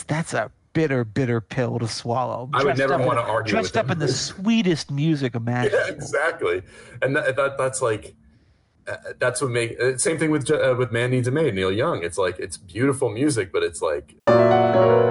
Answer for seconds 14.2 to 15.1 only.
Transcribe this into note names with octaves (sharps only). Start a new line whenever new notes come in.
A#2 F#3 D5
E5
F#5
E5
A#2 F#3 C#5
A#4
B4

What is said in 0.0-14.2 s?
that's a bitter, bitter pill to swallow. I would never wanna argue Dressed up in the sweetest music imaginable. yeah, exactly, and that, that that's like uh, that's what make uh, same thing with uh, with Man Needs a Maid, Neil Young. It's like it's beautiful music, but it's like